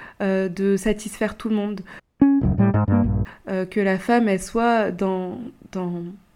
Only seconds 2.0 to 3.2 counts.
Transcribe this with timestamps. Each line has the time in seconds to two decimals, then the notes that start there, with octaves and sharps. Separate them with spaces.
2.21 C#4
2.41 D#1 C#2 F#2
2.58 A2 G3
2.74 G#2
2.88 G2 A#3
3.04 A#1 G2